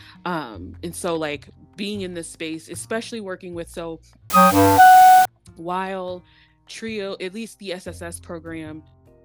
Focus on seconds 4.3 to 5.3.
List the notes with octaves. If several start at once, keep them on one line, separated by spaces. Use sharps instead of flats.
F#3 C#5 G5 D#6
G2
F#5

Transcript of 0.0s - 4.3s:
um, and so like being in this space especially working with so